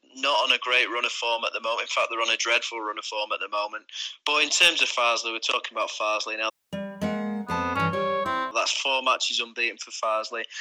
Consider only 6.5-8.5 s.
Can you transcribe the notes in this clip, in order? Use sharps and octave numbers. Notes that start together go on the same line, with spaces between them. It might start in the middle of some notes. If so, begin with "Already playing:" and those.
G3
G#3 A#3 F#5
F2 B3 C5 A5
G2 E3 C#4
G3 C#5
C4 E4